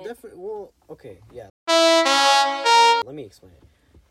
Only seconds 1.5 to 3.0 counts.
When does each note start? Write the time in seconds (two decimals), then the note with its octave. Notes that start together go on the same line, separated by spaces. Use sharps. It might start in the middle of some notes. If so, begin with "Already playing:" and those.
1.68 E4
2.06 C#4
2.65 A#4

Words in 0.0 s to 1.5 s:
definitely. Well, okay, yeah.